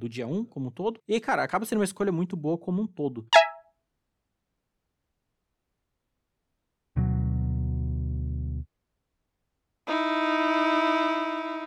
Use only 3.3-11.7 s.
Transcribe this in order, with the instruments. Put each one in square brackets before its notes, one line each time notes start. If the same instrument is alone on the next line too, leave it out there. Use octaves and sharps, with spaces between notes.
[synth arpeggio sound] E5 G#5 A#5
[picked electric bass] D2 B2 F#3
[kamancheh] D#4 E4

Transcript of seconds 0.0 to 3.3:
do dia 1, como um todo. E, cara, acaba sendo uma escolha muito boa como um todo.